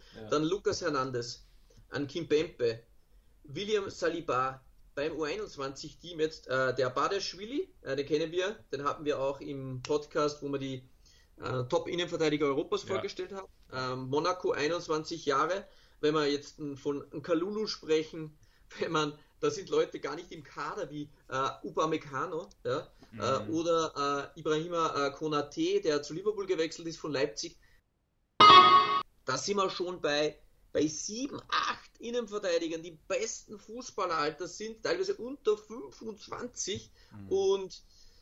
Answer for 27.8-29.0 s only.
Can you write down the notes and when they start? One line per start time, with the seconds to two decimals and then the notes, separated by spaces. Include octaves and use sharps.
28.41 G#4
28.50 F#4